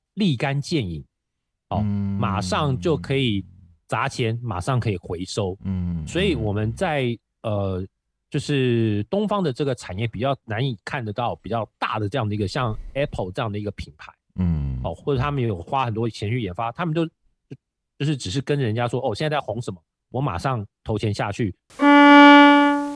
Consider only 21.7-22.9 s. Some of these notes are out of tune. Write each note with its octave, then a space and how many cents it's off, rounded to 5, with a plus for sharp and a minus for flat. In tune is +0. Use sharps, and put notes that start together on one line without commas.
D4 -35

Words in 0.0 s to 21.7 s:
立竿见影，哦，马上就可以砸钱，马上可以回收，嗯，所以我们在呃，就是东方的这个产业比较难以看得到比较大的这样的一个像 Apple 这样的一个品牌。嗯，哦，或者他们有花很多钱去研发，他们就就是只是跟人家说，哦，现在在红什么，我马上投钱下去，